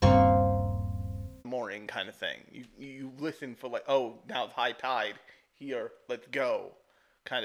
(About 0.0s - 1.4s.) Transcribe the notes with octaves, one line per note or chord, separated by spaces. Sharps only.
D#1 G2 C#3 A#3 C4 C#6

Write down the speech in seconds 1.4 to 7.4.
morning kind of thing. You you listen for like oh now it's high tide here let's go kind